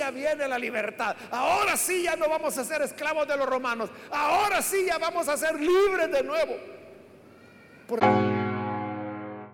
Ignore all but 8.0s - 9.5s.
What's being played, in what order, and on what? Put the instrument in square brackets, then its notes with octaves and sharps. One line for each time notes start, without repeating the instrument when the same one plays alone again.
[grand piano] G#2 B2 G#3 C4 F#5 G#5